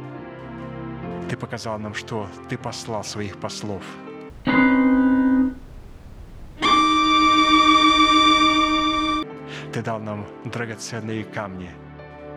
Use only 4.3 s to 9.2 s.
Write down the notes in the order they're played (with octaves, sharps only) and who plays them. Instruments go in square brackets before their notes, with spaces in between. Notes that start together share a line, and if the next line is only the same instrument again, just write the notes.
[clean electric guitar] C4 C#4 D#4 B4 A#5 C6
[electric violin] D#4 D6